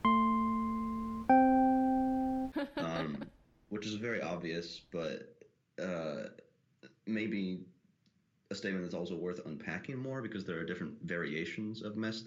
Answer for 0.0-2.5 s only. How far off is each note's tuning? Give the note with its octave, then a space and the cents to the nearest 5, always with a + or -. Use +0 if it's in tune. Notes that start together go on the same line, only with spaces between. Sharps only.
A3 +30 C6 +0
C4 +0 G5 -5